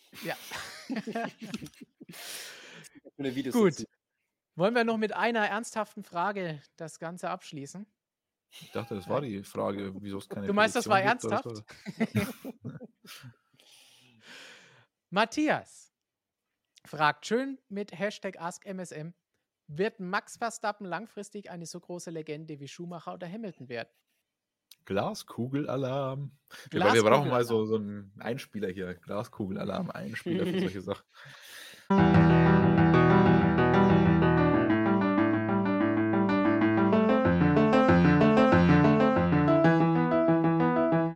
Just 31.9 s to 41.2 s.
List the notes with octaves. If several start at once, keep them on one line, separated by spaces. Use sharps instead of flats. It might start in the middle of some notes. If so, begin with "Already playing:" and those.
Already playing: G3
E2
E2
B2
G3
E2
E2
B2
G3
E2
E2
B2
G3
E2
E2
B2
D4
A2
A2
G3
D4
A2
A2
G3
D4
A2
A2
G3
D4
A2
A2
G3
A3
C4
F2
D3
A3
C4
F2
D3
A3
C4
F2
D3
A3
C4
F2
D3
E4
E3
E3
B3
E4
E3
E3
B3
E4
E3